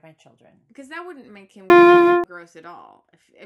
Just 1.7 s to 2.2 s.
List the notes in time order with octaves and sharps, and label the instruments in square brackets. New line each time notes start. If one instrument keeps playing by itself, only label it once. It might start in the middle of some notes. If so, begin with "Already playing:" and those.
Already playing: [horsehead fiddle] F4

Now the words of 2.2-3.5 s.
gross at all. If, I